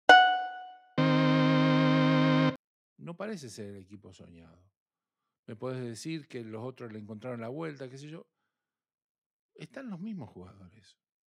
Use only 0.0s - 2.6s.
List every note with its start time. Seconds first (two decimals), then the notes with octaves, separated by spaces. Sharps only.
0.09 F#5
0.98 D#3 C4